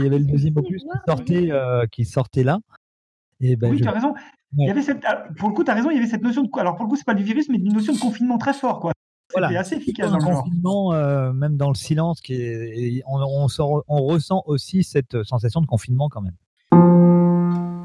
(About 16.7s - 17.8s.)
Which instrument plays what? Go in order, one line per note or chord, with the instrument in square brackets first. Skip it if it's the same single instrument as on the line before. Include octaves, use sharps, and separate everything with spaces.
[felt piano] F3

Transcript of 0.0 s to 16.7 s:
il y avait le deuxième opus qui sortait, euh, qui sortait là. Et ben, oui, je- tu as raison. Il y avait cette, ah, pour le coup, tu as raison, il y avait cette notion de. Alors, pour le coup, c'est pas du virus, mais d'une notion de confinement très fort, quoi. C'était Voilà. assez efficace dans le confinement, euh, même dans le silence, qui est, on, on, sort- on ressent aussi cette sensation de confinement quand même.